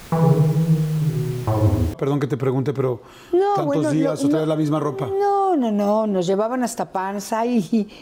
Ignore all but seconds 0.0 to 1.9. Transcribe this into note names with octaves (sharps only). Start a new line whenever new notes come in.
E3
C#3
D#3
E3
D#3
C#3
B2
A2
G#2
E2